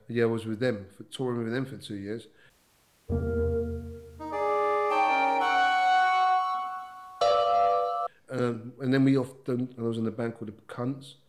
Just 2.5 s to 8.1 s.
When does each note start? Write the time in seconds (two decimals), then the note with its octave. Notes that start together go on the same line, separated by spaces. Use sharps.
3.09 E2 C3 A#3 A#4
4.20 D#4
4.32 G#4 D5
4.90 D#4 C#5 G5 A5
5.09 C#4 A#4
5.40 F#5 C#6 E6
7.21 B4 D5 F5 D6 E6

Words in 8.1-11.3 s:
Um, and then we often, I was in a band called the Cunts.